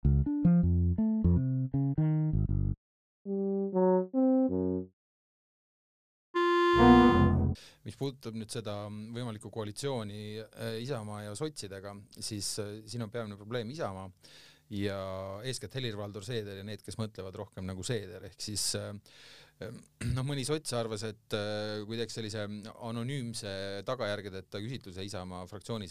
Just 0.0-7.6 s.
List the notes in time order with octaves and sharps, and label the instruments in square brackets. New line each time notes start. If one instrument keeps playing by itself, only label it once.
[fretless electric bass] C#2
D4
F3
F2
A3
F2
C3
C#3
D#3
G#1
G1
[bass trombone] G3
F#3
C4
F#2
[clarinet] F4
[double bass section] A#1 A#3 B3
F1 C#2